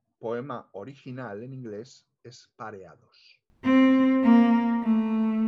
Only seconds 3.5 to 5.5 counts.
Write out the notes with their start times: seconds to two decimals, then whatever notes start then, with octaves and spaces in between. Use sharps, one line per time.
3.64 C4
4.23 A#3
4.83 A3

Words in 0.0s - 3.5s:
poema original en inglés es pareados.